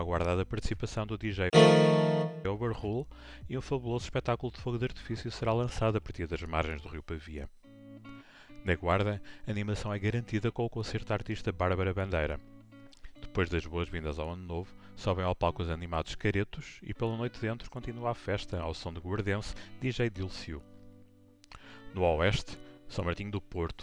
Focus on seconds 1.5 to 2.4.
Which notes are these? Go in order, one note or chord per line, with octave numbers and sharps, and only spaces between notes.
D#3 F3 A3